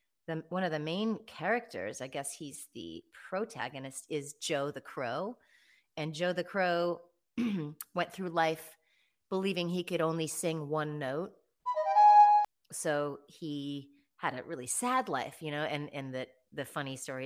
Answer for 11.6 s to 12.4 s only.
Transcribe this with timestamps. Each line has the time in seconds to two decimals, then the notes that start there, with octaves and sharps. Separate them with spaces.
11.66 B5
11.75 D#5
11.85 G5
11.94 G#5